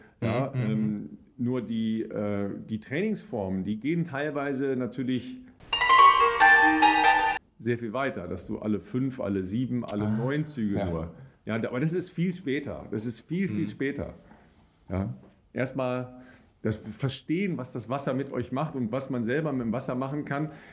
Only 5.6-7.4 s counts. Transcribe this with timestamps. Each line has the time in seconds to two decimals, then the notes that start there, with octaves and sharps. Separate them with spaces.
5.73 A#5
5.81 B5
5.89 C6
5.98 G4 B5 C#6
6.20 A#3
6.40 A#3 G5 A5
6.62 D#4
6.82 G4 G#5 A#5
7.03 B3 G5 A5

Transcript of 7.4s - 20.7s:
sehr viel weiter, dass du alle fünf, alle sieben, alle ah, neun Züge ja. nur. Ja, aber das ist viel später. Das ist viel, viel mhm. später. Ja. Erstmal das Verstehen, was das Wasser mit euch macht und was man selber mit dem Wasser machen kann,